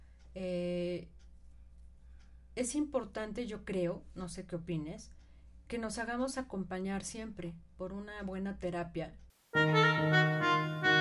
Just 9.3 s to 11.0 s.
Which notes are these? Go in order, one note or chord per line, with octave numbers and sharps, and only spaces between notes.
D#3 A#4
A4
A#4
D#3
F#4
D#3 F4
D#3 F#4